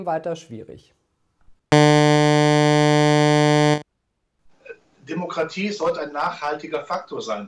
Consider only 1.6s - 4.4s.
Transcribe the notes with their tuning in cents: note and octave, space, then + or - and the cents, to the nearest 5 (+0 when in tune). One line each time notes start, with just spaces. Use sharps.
D3 +30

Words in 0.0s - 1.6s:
weiter schwierig.